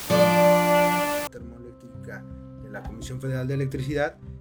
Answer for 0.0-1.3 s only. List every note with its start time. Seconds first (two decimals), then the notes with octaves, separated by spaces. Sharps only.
0.10 F3 D4 D5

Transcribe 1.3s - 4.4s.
termoeléctrica de la Comisión Federal de Electricidad.